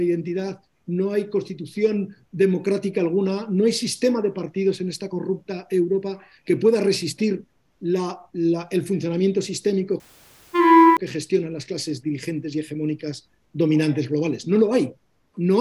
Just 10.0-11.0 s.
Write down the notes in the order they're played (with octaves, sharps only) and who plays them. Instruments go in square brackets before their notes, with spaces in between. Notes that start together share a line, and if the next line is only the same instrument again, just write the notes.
[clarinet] F4
E4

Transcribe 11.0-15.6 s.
que gestionan las clases dirigentes y hegemónicas dominantes globales. No lo hay. No